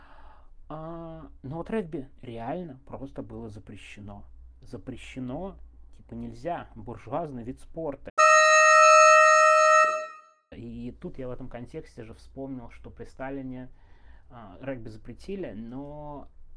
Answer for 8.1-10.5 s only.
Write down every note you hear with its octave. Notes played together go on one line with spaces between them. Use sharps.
D#5 E6